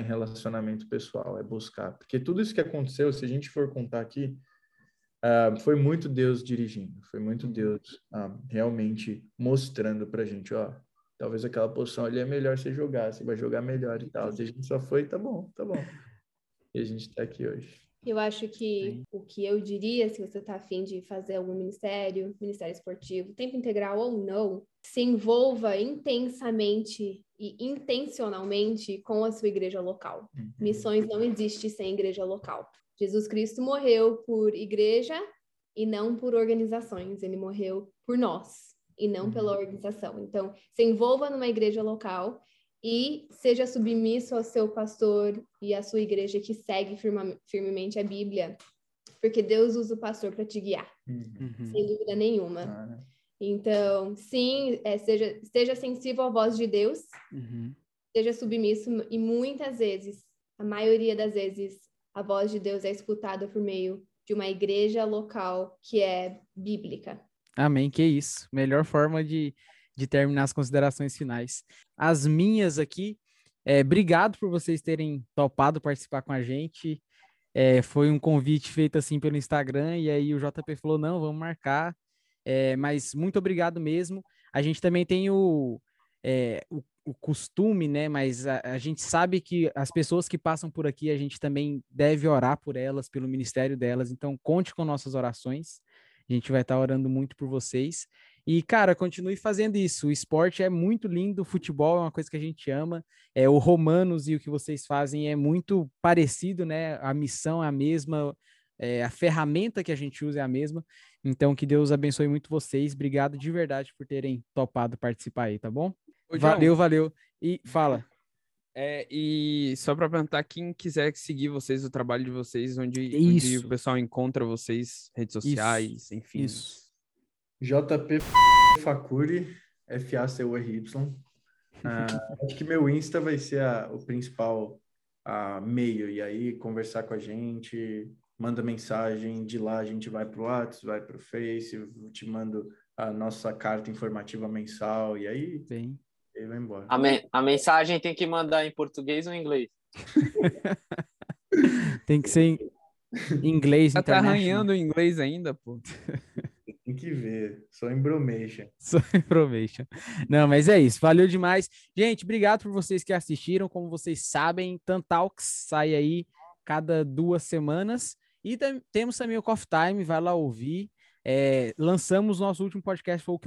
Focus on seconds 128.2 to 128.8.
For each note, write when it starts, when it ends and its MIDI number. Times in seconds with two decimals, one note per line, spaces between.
128.35 128.73 83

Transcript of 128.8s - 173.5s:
Facuri, F-A-C-U-R-Y. Uh, acho que meu Insta vai ser a, o principal uh, meio, e aí conversar com a gente, manda mensagem, de lá a gente vai para o WhatsApp, vai para o Face, te mando a nossa carta informativa mensal, e aí Bem. ele vai embora. A, me a mensagem tem que mandar em português ou em inglês? tem que ser em inglês, Tá arranhando o inglês ainda, pô. Tem que ver. Só embromation. Só embromation. Não, mas é isso. Valeu demais. Gente, obrigado por vocês que assistiram. Como vocês sabem, Tantalks sai aí cada duas semanas. E temos também o Coffee Time, vai lá ouvir. É, lançamos nosso último podcast